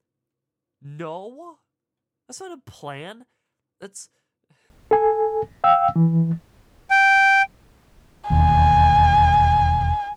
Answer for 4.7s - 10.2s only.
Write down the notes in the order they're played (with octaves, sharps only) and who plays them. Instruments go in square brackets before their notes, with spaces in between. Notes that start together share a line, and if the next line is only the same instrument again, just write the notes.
[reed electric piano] A4 G#5
F5 G5 E6
E3
[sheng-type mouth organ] G5
[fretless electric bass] E1 D#2 [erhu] G#5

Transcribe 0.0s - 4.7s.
No, that's not a plan. That's